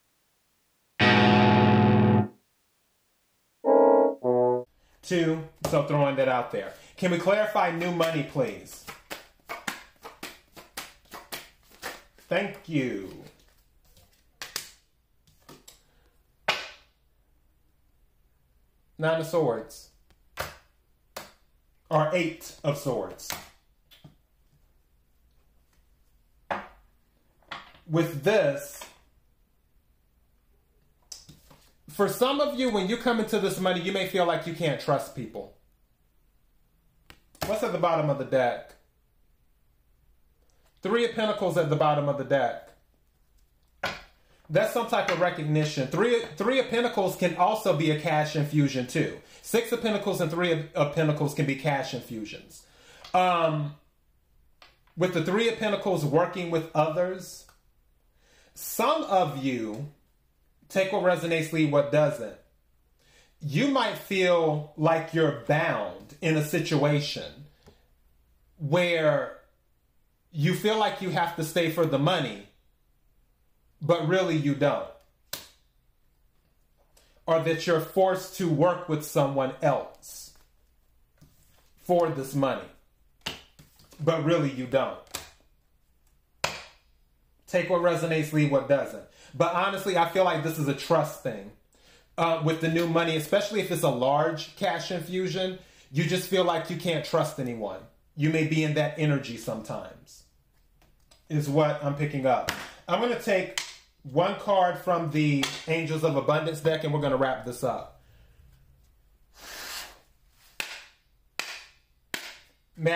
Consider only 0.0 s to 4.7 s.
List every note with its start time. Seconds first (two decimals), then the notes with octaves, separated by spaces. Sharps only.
1.01 G#2 B2
3.65 A3 C4 C#4 D#4 A#4 B4
4.24 B2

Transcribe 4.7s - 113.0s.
too. So throwing that out there. Can we clarify new money, please? Thank you. Nine of Swords. Or Eight of Swords. With this, for some of you, when you come into this money, you may feel like you can't trust people. What's at the bottom of the deck? Three of Pentacles at the bottom of the deck. That's some type of recognition. Three, three of Pentacles can also be a cash infusion too. Six of Pentacles and Three of, of Pentacles can be cash infusions. Um, with the Three of Pentacles working with others, some of you take what resonates, leave what doesn't. You might feel like you're bound in a situation where you feel like you have to stay for the money, but really you don't. Or that you're forced to work with someone else for this money, but really you don't. Take what resonates, leave what doesn't. But honestly, I feel like this is a trust thing. Uh, with the new money, especially if it's a large cash infusion, you just feel like you can't trust anyone. You may be in that energy sometimes, is what I'm picking up. I'm going to take one card from the Angels of Abundance deck and we're going to wrap this up. May